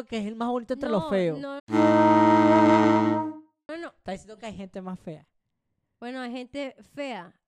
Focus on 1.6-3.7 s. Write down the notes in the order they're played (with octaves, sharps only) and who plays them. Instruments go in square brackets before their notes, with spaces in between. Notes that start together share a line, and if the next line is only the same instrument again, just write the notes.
[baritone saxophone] A2 [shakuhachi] D#4